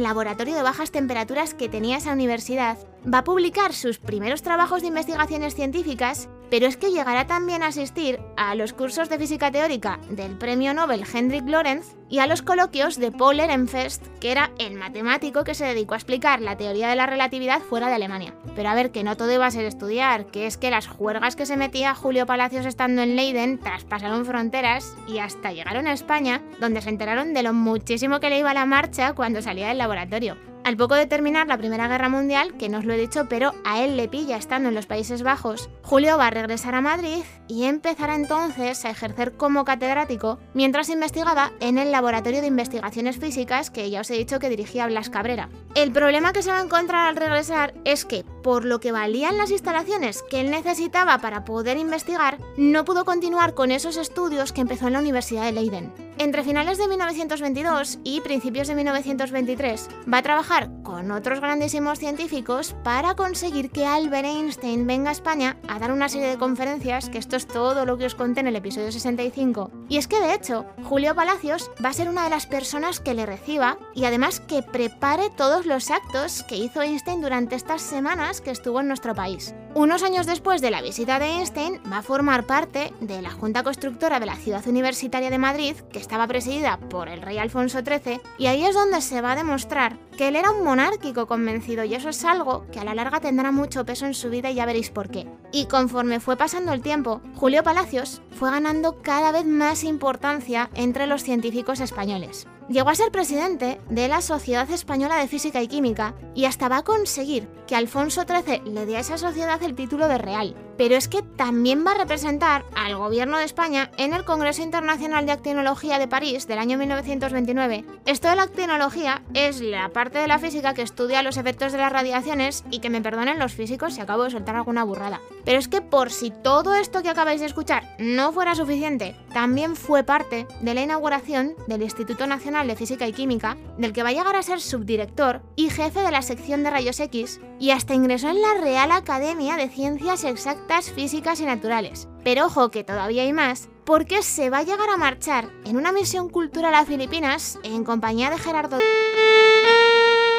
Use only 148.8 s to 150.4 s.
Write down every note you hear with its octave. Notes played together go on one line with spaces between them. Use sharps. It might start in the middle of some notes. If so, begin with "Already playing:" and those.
Already playing: A4
A4
A#4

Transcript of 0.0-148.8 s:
laboratorio de bajas temperaturas que tenía esa universidad. Va a publicar sus primeros trabajos de investigaciones científicas pero es que llegará también a asistir a los cursos de física teórica del premio Nobel Hendrik Lorentz y a los coloquios de Paul Ehrenfest, que era el matemático que se dedicó a explicar la teoría de la relatividad fuera de Alemania. Pero a ver, que no todo iba a ser estudiar, que es que las juergas que se metía Julio Palacios estando en Leiden traspasaron fronteras y hasta llegaron a España, donde se enteraron de lo muchísimo que le iba la marcha cuando salía del laboratorio. Al poco de terminar la Primera Guerra Mundial, que no os lo he dicho, pero a él le pilla estando en los Países Bajos, Julio va a regresar a Madrid y empezará entonces a ejercer como catedrático mientras investigaba en el Laboratorio de Investigaciones Físicas que ya os he dicho que dirigía Blas Cabrera. El problema que se va a encontrar al regresar es que, por lo que valían las instalaciones que él necesitaba para poder investigar, no pudo continuar con esos estudios que empezó en la Universidad de Leiden. Entre finales de 1922 y principios de 1923 va a trabajar con otros grandísimos científicos para conseguir que Albert Einstein venga a España a dar una serie de conferencias, que esto es todo lo que os conté en el episodio 65. Y es que de hecho, Julio Palacios va a ser una de las personas que le reciba y además que prepare todos los actos que hizo Einstein durante estas semanas que estuvo en nuestro país. Unos años después de la visita de Einstein, va a formar parte de la Junta Constructora de la Ciudad Universitaria de Madrid, que estaba presidida por el rey Alfonso XIII, y ahí es donde se va a demostrar que él era un monárquico convencido y eso es algo que a la larga tendrá mucho peso en su vida y ya veréis por qué. Y conforme fue pasando el tiempo, Julio Palacios fue ganando cada vez más importancia entre los científicos españoles. Llegó a ser presidente de la Sociedad Española de Física y Química y hasta va a conseguir que Alfonso XIII le dé a esa sociedad el título de real. Pero es que también va a representar al gobierno de España en el Congreso Internacional de Actinología de París del año 1929. Esto de la actinología es la parte de la física que estudia los efectos de las radiaciones y que me perdonen los físicos si acabo de soltar alguna burrada. Pero es que por si todo esto que acabáis de escuchar no fuera suficiente, también fue parte de la inauguración del Instituto Nacional de Física y Química, del que va a llegar a ser subdirector y jefe de la sección de rayos X, y hasta ingresó en la Real Academia de Ciencias Exactas, Físicas y Naturales. Pero ojo que todavía hay más, porque se va a llegar a marchar en una misión cultural a Filipinas en compañía de Gerardo